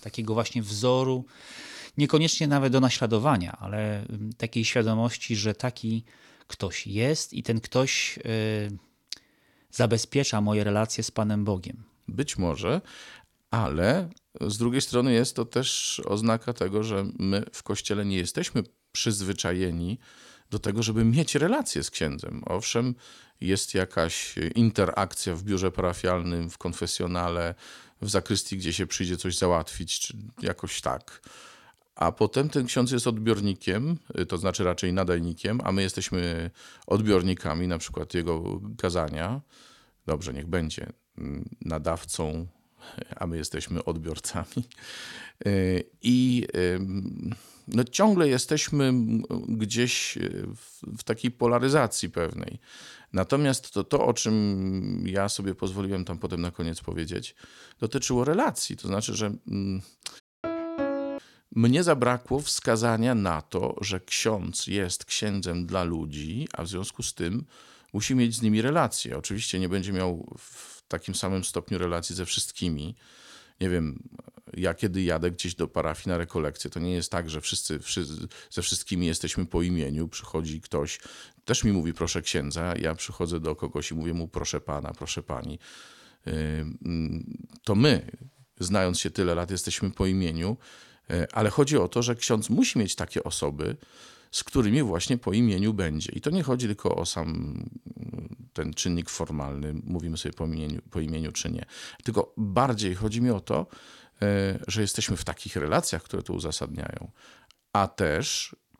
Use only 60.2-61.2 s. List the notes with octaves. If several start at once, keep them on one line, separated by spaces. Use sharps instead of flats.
E4
C#4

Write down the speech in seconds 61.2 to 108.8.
mnie zabrakło wskazania na to, że ksiądz jest księdzem dla ludzi, a w związku z tym musi mieć z nimi relacje. Oczywiście nie będzie miał w takim samym stopniu relacji ze wszystkimi, nie wiem, ja kiedy jadę gdzieś do parafii na rekolekcję, to nie jest tak, że wszyscy, wszyscy, ze wszystkimi jesteśmy po imieniu. Przychodzi ktoś, też mi mówi proszę księdza, ja przychodzę do kogoś i mówię mu proszę pana, proszę pani. To my, znając się tyle lat, jesteśmy po imieniu, y, ale chodzi o to, że ksiądz musi mieć takie osoby, z którymi właśnie po imieniu będzie. I to nie chodzi tylko o sam ten czynnik formalny, mówimy sobie po imieniu, po imieniu czy nie. Tylko bardziej chodzi mi o to, e, że jesteśmy w takich relacjach, które to uzasadniają, a też